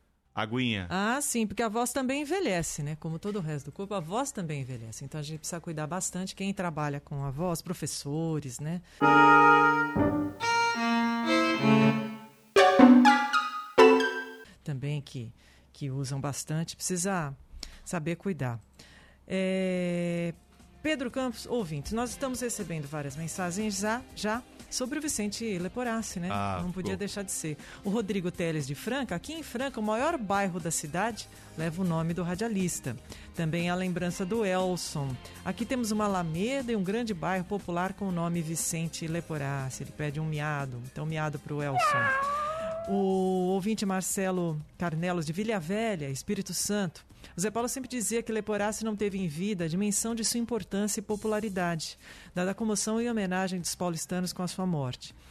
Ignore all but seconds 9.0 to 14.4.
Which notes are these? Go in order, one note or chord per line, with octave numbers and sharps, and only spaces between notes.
D3 D4 G#4 A#4
A1 G2 D4
A#4
A#3
E4 C5
C#3 A3
G4 C#5 D5 F#5
B3 C4 D4
G#5 D6 F6 B6
D#6 F6
C4 F#4 A4 B5 E7
G6